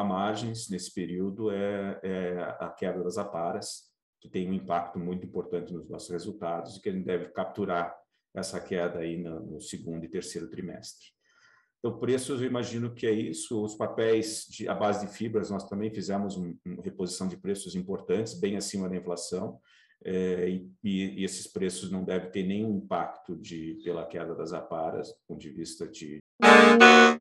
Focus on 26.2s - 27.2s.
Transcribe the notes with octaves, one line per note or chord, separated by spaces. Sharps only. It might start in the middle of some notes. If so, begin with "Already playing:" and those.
D3 G#3 A#3
D#2 B3 F#4